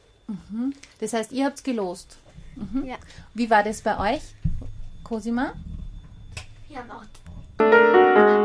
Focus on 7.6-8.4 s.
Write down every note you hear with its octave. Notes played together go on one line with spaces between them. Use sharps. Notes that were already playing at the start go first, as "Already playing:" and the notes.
Already playing: A3 D4
A#4
F#4
G#3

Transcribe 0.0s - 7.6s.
Mhm. Das heißt, ihr habt gelost. Mhm. Ja. Wie war das bei euch, Cosima? Wir haben auch,